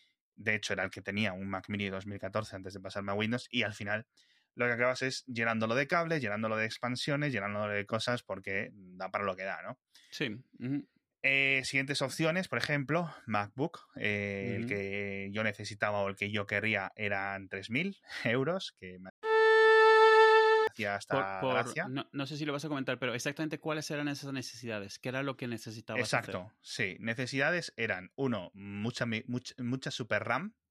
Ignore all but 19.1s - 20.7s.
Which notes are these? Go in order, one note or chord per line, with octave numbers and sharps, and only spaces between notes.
A4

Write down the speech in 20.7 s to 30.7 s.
hacía hasta Por- por- gracia. no, no sé si lo vas a comentar, pero exactamente cuáles eran esas necesidades, qué era lo que necesitabas Exacto, sí. Necesidades eran, uno, mucha, mucha, mucha super RAM